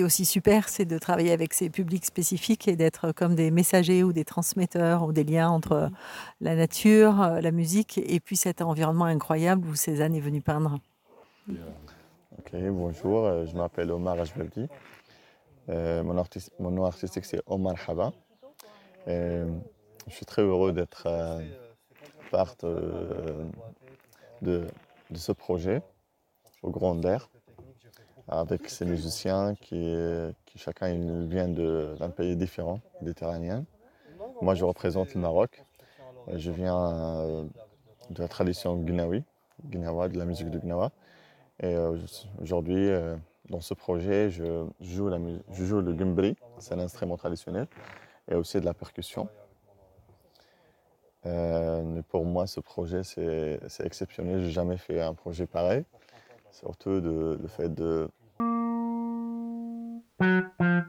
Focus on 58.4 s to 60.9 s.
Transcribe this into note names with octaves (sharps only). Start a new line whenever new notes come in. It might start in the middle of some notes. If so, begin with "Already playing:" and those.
Already playing: A#3
F#3
F3